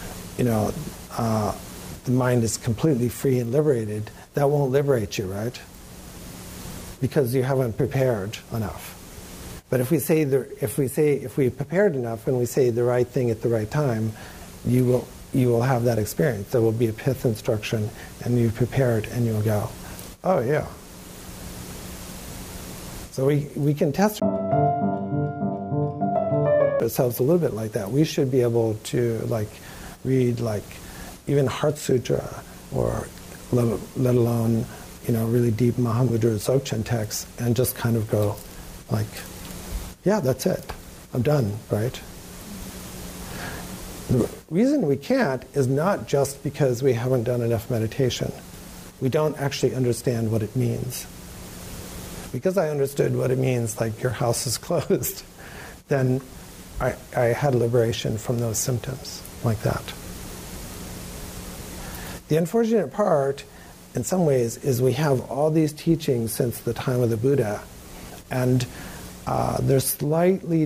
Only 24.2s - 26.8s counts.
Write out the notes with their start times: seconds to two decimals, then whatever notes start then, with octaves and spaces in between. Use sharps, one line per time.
24.22 G2 E5
24.51 D3 F5
24.81 G2
25.11 D3
25.41 G2
25.71 D3
26.00 G2 F5
26.16 E5
26.31 D3
26.46 D5
26.60 C#5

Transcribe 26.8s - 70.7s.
ourselves a little bit like that. We should be able to like read like even Heart Sutra or let, let alone you know really deep Mahamudra Dzogchen texts and just kind of go like yeah, that's it. I'm done, right? The reason we can't is not just because we haven't done enough meditation. We don't actually understand what it means. Because I understood what it means, like your house is closed, then I, I had liberation from those symptoms like that. The unfortunate part, in some ways, is we have all these teachings since the time of the Buddha, and uh, there's slightly